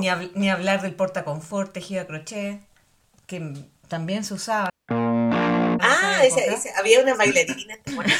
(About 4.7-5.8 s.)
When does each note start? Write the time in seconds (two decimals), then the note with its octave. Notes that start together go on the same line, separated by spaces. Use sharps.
4.91 A#2
5.32 F3 A#3 D4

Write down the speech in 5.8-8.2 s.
En ah, esa época. Esa, esa, había una bailarina